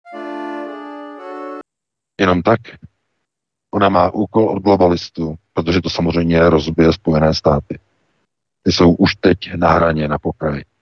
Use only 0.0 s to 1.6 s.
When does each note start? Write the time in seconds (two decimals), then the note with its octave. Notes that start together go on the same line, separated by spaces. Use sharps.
0.05 F5
0.13 A3 D4 F4 D5
0.66 D4 G#4
1.17 D4 F#4 A4 C#5
1.35 C#5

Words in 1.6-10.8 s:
jenom tak. Ona má úkol od globalistů, protože to samozřejmě rozbije Spojené státy. Ty jsou už teď na hraně, na pokraji.